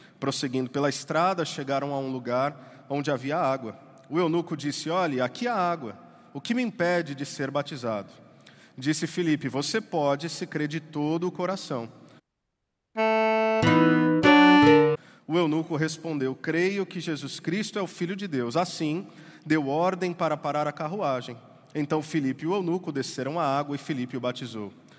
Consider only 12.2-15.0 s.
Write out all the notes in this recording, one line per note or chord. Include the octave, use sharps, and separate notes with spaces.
A3
E3 B3 D#4
F#3 D4 F#4 C#5
D3 A#4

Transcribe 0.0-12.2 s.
Prosseguindo pela estrada, chegaram a um lugar onde havia água. O eunuco disse: Olhe, aqui há água. O que me impede de ser batizado? Disse Filipe: Você pode se crer de todo o coração.